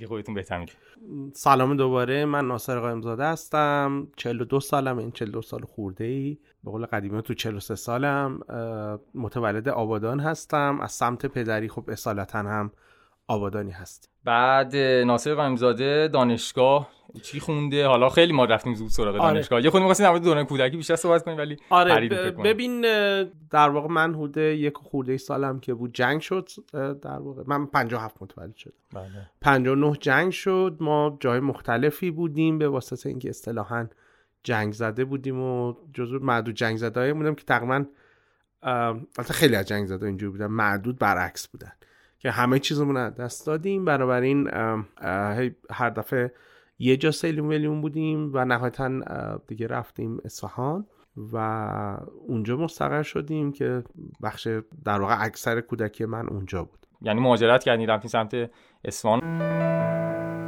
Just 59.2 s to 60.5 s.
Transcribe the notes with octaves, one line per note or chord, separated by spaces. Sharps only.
E3
D5
E3
E5
A2
E3